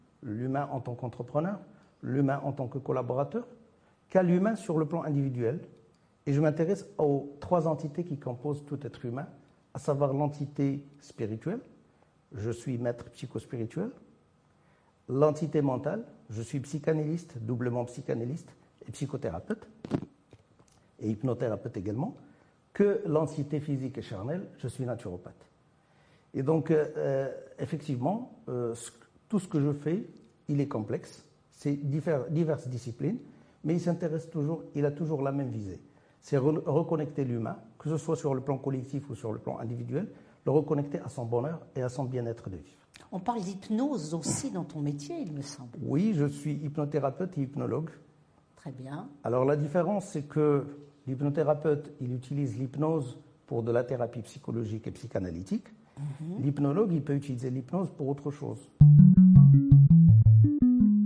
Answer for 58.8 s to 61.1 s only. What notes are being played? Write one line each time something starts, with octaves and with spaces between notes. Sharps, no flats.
D3
F#3
F#3
C#3
C#4
C#3
E3
A2
A2
D4
B3
G#3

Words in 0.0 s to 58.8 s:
l'humain en tant qu'entrepreneur, l'humain en tant que collaborateur, qu'à l'humain sur le plan individuel. Et je m'intéresse aux trois entités qui composent tout être humain, à savoir l'entité spirituelle, je suis maître psychospirituel. L'entité mentale, je suis psychanalyste, doublement psychanalyste et psychothérapeute, et hypnothérapeute également. Que l'entité physique et charnelle, je suis naturopathe. Et donc, euh, euh effectivement, euh, tout ce que je fais, il est complexe. C'est diverses disciplines, mais il s'intéresse toujours, il a toujours la même visée. C'est reconnecter l'humain, que ce soit sur le plan collectif ou sur le plan individuel, le reconnecter à son bonheur et à son bien-être de vivre. On parle d'hypnose aussi dans ton métier, il me semble. Oui, je suis hypnothérapeute et hypnologue. Très bien. Alors la différence, c'est que l'hypnothérapeute, il utilise l'hypnose pour de la thérapie psychologique et psychanalytique. Mhm. L'hypnologue, il peut utiliser l'hypnose pour autre chose.